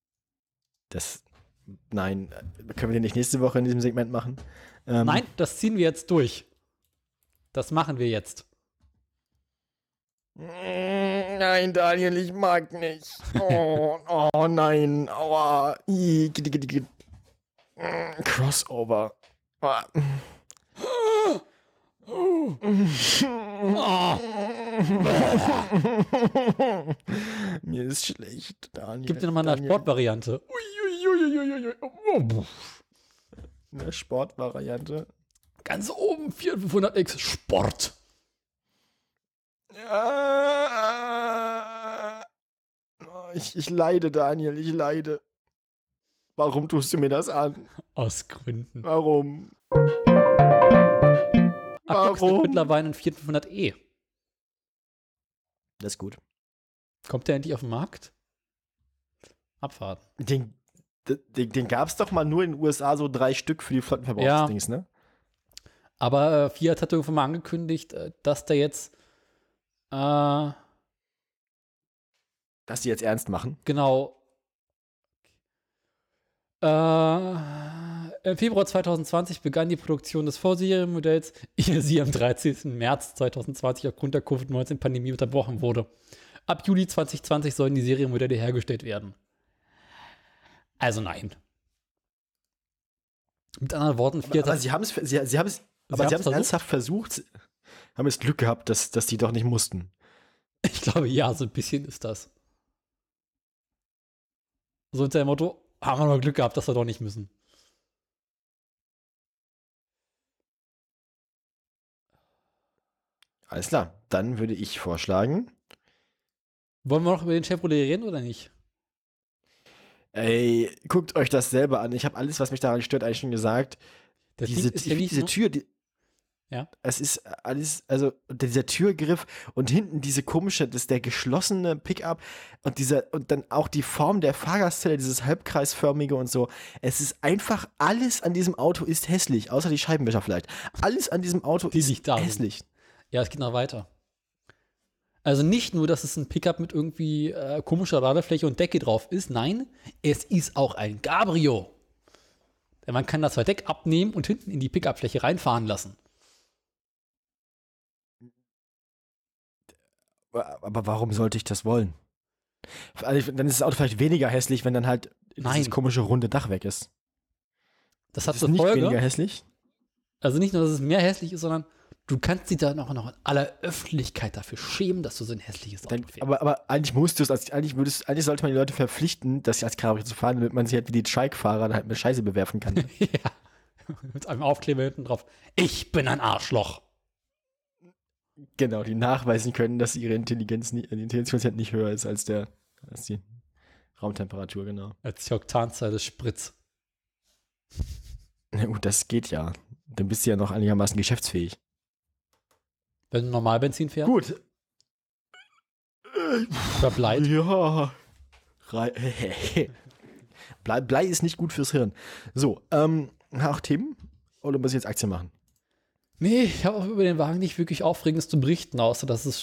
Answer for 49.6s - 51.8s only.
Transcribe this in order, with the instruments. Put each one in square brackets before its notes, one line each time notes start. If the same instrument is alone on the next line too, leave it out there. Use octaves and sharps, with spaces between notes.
[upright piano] C5
[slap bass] D3 [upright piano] A#4
[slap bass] F3 A#3 [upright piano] C5
[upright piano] D5
C5
[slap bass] D3 [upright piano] F5
[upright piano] D5
C5
[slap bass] F3 A#3 [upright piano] D5
[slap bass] D3 [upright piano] D5
[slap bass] F3 A#3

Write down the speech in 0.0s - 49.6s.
Das, nein, können wir den nicht nächste Woche in diesem Segment machen? Ähm, Nein, das ziehen wir jetzt durch. Das machen wir jetzt. Nein, Daniel, ich mag nicht. Oh, oh nein, aua. Mm, Crossover. Ah. Mir ist schlecht, Daniel. Gib dir nochmal eine. Sportvariante. Eine Sportvariante. Ganz oben, Fiat 500X Sport. Oh, Ich, ich leide, Daniel, ich leide. Warum tust du mir das an? Aus Gründen. Warum?